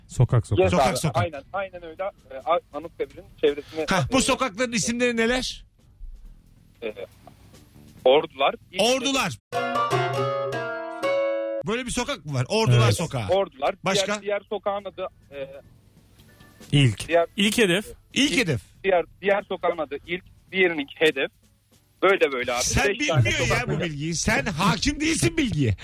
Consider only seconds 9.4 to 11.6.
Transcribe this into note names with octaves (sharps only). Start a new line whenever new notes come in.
B3 F4 C#5
A#4 B4 D5
C3 F3 F4 F#4
C3 G#4 C#5
A#3 E4
E4 C#5 F#5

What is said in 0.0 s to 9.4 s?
Sokak sokak. Yes Sokak abi, sokak. Aynen, aynen öyle. Ee, Anıtkabir'in çevresine... Hah, bu e, sokakların isimleri neler? E, Ordular. Ordular.